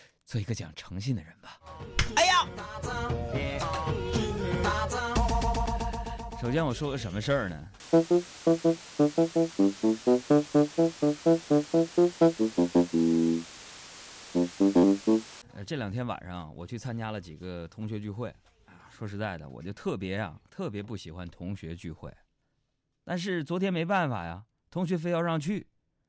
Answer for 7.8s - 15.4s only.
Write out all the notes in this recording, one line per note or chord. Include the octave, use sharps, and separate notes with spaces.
E3
F3
E3
E3
D3
E3
E3
G2
A2
B2
D3
D3
E3
D3
E3
D3
E3
F3
E3
A2
F2
F2
E2
F2
G2
F2
G2
A2